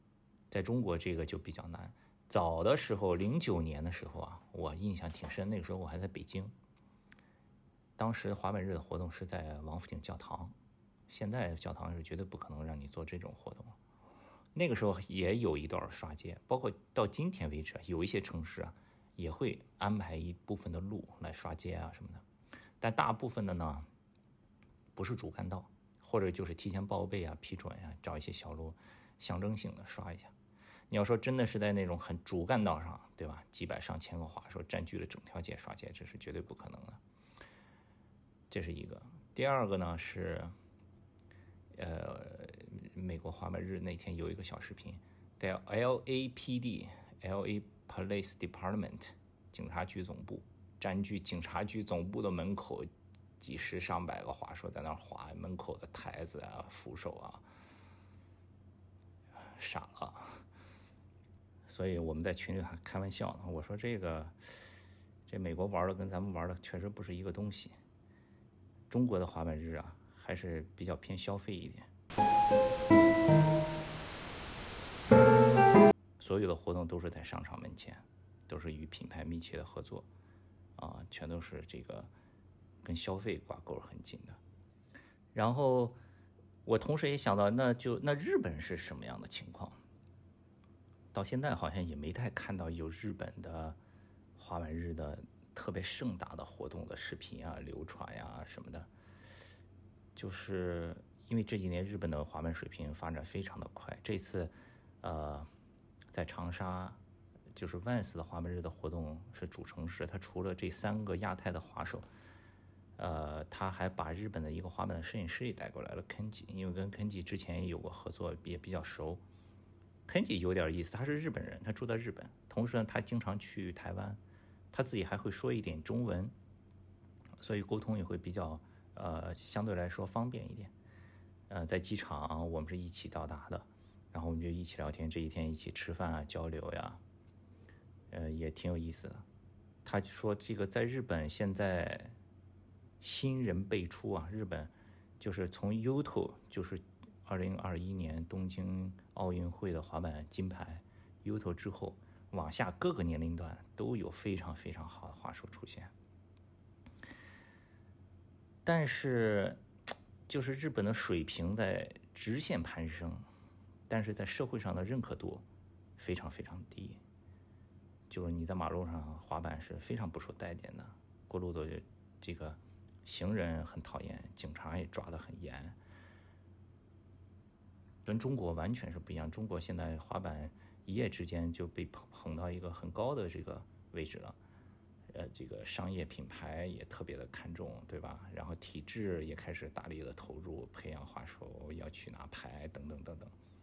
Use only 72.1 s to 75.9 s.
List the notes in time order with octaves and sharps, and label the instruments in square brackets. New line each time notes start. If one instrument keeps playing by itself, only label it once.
[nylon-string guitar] G#5
C5
E4
D#3
[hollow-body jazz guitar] B2 A3 A#3 [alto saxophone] A4 [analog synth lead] C5
[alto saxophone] G4
[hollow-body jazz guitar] G#3 F4 G#4 [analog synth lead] E4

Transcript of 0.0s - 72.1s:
在中国这个就比较难。早的时候，零九年的时候啊，我印象挺深，那个时候我还在北京。当时滑板日的活动是在王府井教堂，现在教堂是绝对不可能让你做这种活动。那个时候也有一段刷街，包括到今天为止，有一些城市啊也会安排一部分的路来刷街啊什么的，但大部分的呢不是主干道，或者就是提前报备啊、批准呀，找一些小路象征性的刷一下。你要说真的是在那种很主干道上，对吧？几百上千个滑手占据了整条街刷街，这是绝对不可能的。这是一个。第二个呢是。呃，美国滑板日那天有一个小视频，在 LAPD（LA Police Department） 警察局总部，占据警察局总部的门口，几十上百个滑手在那滑，门口的台子啊、扶手啊，傻了。所以我们在群里还开玩笑呢，我说这个这美国玩的跟咱们玩的确实不是一个东西。中国的滑板日啊。还是比较偏消费一点，